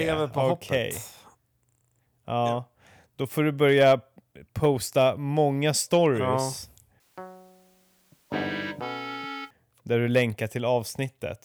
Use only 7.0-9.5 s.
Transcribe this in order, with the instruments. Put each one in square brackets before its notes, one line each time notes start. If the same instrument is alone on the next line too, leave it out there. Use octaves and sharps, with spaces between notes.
[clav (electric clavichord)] F#3
[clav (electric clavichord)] G1 E2 G#2 [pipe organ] G3 D#4 E4
[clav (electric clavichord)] B2 [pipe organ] C#4 A4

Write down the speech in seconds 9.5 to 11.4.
Där du länkar till avsnittet.